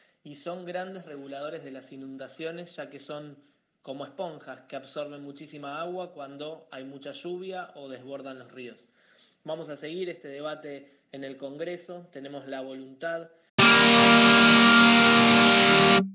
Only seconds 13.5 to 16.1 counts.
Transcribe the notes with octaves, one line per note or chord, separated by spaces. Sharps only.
G3 A#3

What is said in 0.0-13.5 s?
y son grandes reguladores de las inundaciones ya que son como esponjas que absorben muchísima agua cuando hay mucha lluvia o desbordan los ríos. Vamos a seguir este debate en el Congreso, tenemos la voluntad